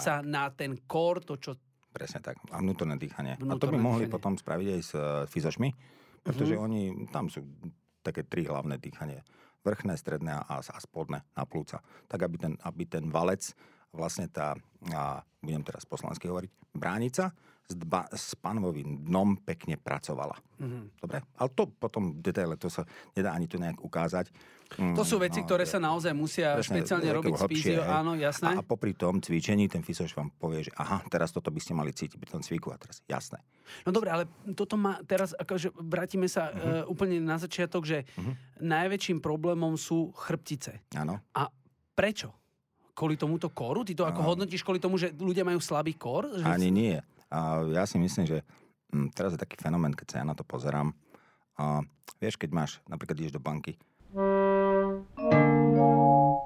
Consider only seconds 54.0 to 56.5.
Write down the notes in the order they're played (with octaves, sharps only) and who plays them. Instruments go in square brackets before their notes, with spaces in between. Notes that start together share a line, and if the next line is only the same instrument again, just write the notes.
[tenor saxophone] G3
[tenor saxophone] A#3 [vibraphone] C#4 D#5
[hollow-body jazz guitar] D3 [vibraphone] G#3
[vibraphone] C#5 F5 G#5